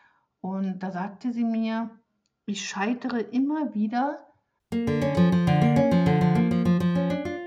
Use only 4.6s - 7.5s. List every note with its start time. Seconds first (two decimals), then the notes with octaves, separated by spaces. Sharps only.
4.72 A#3
4.87 D3
5.02 C#4
5.17 F3
5.32 F3
5.47 D3
5.62 A#3
5.76 C#4
5.91 F3
6.06 D3
6.21 F3
6.35 A#3
6.51 F3
6.65 F3
6.80 F3
6.95 C#4
7.10 D4
7.25 F4